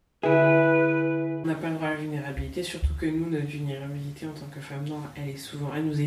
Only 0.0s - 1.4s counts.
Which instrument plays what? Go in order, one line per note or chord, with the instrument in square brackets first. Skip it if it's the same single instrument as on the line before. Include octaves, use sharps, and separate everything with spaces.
[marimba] D3 E5 [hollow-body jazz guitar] E4 G#4 [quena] B4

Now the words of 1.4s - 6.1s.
n'a pas le droit à la vulnérabilité, surtout que nous, notre vulnérabilité en tant que femme noire, elle est souvent, elle nous est